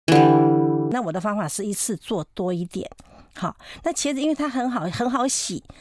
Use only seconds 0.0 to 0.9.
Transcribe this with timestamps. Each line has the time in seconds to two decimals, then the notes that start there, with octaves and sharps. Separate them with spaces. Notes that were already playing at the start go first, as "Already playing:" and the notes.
0.08 E3
0.12 D3
0.15 G3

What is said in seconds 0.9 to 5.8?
那我的方法是一次做多一点。好，那茄子因为它很好很好洗，